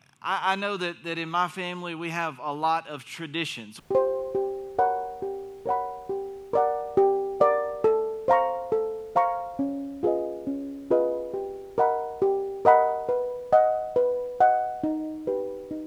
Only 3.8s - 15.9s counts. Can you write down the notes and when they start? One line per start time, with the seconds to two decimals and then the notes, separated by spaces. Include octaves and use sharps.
3.91 G4 C5
4.35 G4
4.79 A#4 C#5 F#5 B5
5.22 G4
5.66 A#4 C#5 F#5 B5
6.09 G4
6.53 A#4 D5 F#5
6.97 G4
7.40 A#4 D5 F#5
7.84 A4
8.28 C5 F5 A#5 C#6
8.72 A4
9.15 C5 F5 A#5 C#6
9.59 C#4
10.03 F4 G#4 B4 D#5
10.47 C#4
10.91 F4 G#4 B4 D#5
11.34 G4
11.78 A#4 D#5 F#5 B5
12.22 G4
12.65 A#4 D#5 F#5 B5
13.09 B4
13.53 D#5 F#5
13.96 B4
14.40 D#5 F#5
14.84 D#4
15.27 G4 B4
15.71 D#4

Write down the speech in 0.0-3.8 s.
I, I know that, that in my family we have a lot of traditions.